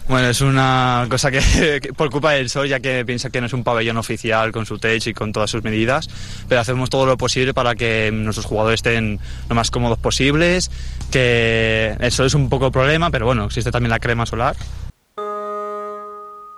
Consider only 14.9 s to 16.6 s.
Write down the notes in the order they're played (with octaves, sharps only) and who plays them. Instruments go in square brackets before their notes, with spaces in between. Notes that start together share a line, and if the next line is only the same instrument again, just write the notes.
[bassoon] G#3 [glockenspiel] D#6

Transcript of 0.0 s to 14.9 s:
Bueno, es una cosa que, que por culpa del sol, ya que piensa que no es un pabellón oficial con su techo y con todas sus medidas, pero hacemos todo lo posible para que nuestros jugadores estén lo más cómodos posibles, que el sol es un poco problema, pero bueno, existe también la crema solar,